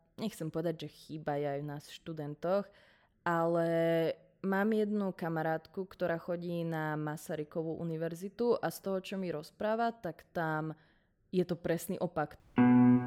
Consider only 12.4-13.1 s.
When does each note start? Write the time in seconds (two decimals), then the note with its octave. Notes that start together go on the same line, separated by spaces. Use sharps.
12.58 B2